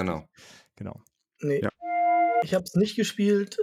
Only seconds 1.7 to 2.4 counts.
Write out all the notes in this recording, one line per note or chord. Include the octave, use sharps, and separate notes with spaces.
E4 F5
A#4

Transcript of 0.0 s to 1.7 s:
Genau. genau. Nee, Ja.